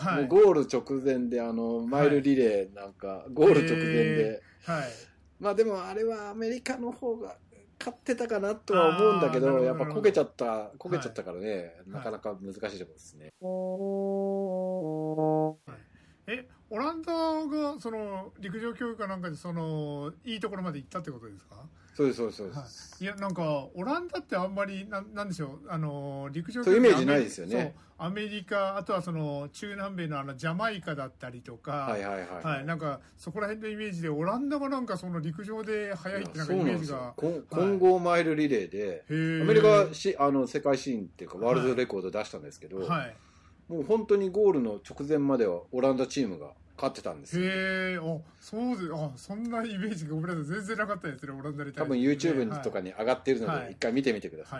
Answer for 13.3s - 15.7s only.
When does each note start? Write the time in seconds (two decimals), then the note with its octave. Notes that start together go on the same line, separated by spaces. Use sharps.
13.43 F#3
13.77 G3
14.47 F#3
14.82 D#3
15.16 D#3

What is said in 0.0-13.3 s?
はい。もうゴール直前で、あの、マイルリレーなんか、ゴール直前で、えー。はい。まあでもあれはアメリカの方が勝ってたかなとは思うんだけど、どやっぱこけちゃった、こけちゃったからね、い。なかなか難しいところですね。